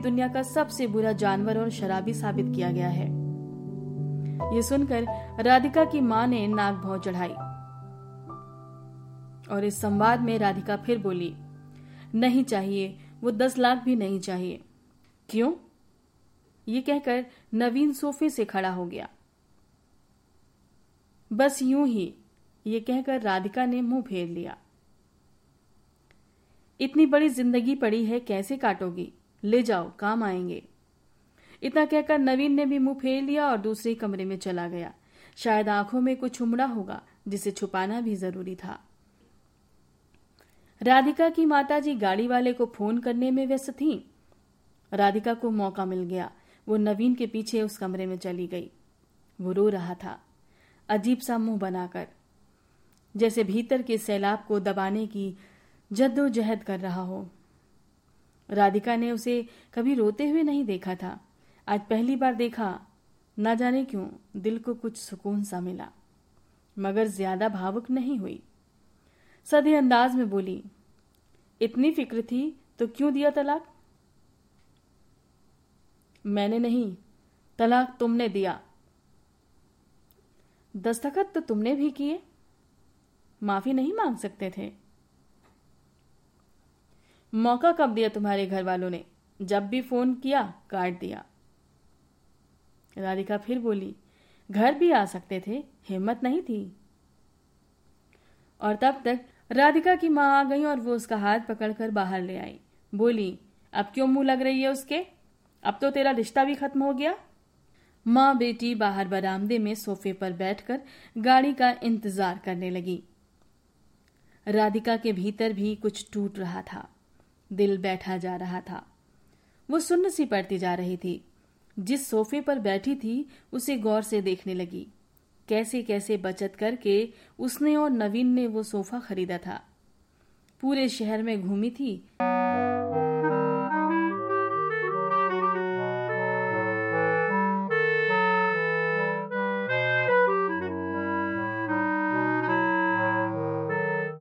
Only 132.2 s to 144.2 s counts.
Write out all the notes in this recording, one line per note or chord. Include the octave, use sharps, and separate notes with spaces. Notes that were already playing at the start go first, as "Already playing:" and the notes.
Already playing: F#3 B3
G2
D#3 C4
D#4
G3 C4
G3 D#4
E4
A2 G4
G4
D#3 G4
A4
F#4
F#3 G4
G4
F#3 F#4
G4
F#4
B2
F#3 A4
A2
E3
G3
D#3 A4
F#3
E3
G3
G3 B4
B2 C5
F#3 B4
G4
F#2 E4
F#4
E4
G3
A2
G3 D#4
B2
D#4
F#3 E4
A2
D#3
F#3 A4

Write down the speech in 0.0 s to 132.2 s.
दुनिया का सबसे बुरा जानवर और शराबी साबित किया गया है। ये सुनकर राधिका की माँ ने नाक भाव चढ़ाई। और इस संवाद में राधिका फिर बोली, नहीं चाहिए वो दस लाख भी नहीं चाहिए। क्यों? ये कहकर नवीन सोफे से खड़ा हो गया। बस यूँ ही, ये कहकर राधिका ने मुँह फेर लिया। इतनी बड़ी ज़िंदगी पड़ी है, कैसे काटोगी? ले जाओ, काम आएँगे। इतना कहकर नवीन ने भी मुँह फेर लिया और दूसरे कमरे में चला गया। शायद आँखों में कुछ उमड़ा होगा, जिसे छुपाना भी ज़रूरी था। राधिका की माताजी गाड़ी वाले को फ़ोन करने में व्यस्त थीं। राधिका को मौका मिल गया। वो नवीन के पीछे उस कमरे में चली गई। वो रो रहा था। अजीब सा मुँह बनाकर। जैसे भीतर के सैलाब को दबाने की जद्दोजहद कर रहा हो। राधिका ने उसे कभी रोते हुए नहीं देखा था। आज पहली बार देखा। ना जाने क्यों दिल को कुछ सुकून सा मिला। मगर ज़्यादा भावुक नहीं हुई। सधे अंदाज में बोली, इतनी फ़िक्र थी तो क्यों दिया तलाक? मैंने नहीं, तलाक तुमने दिया। दस्तखत तो तुमने भी किए। माफ़ी नहीं मांग सकते थे। मौका कब दिया तुम्हारे घर वालों ने? जब भी फ़ोन किया, काट दिया। राधिका फिर बोली, घर भी आ सकते थे, हिम्मत नहीं थी। और तब तक राधिका की माँ आ गई और वो उसका हाथ पकड़कर बाहर ले आई। बोली, अब क्यों मुँह लग रही है उसके? अब तो तेरा रिश्ता भी खत्म हो गया। माँ बेटी बाहर बरामदे में सोफे पर बैठकर गाड़ी का इंतज़ार करने लगी। राधिका के भीतर भी कुछ टूट रहा था। दिल बैठा जा रहा था। वो सुन्न सी पड़ती जा रही थी। जिस सोफे पर बैठी थी, उसे गौर से देखने लगी। कैसे कैसे बचत करके उसने और नवीन ने वो सोफा खरीदा था। पूरे शहर में घूमी थी,